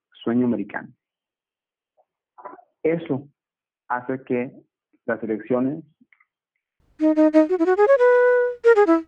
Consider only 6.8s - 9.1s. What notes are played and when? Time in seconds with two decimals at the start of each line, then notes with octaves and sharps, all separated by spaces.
7.00 D#4
7.16 D#4
7.33 D#4
7.49 F#4
7.59 E4
7.66 F#4
7.77 G#4
7.88 C#5
7.98 B4
8.64 A#4
8.76 G#4
8.87 E4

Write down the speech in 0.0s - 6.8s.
sueño americano. Eso hace que las elecciones,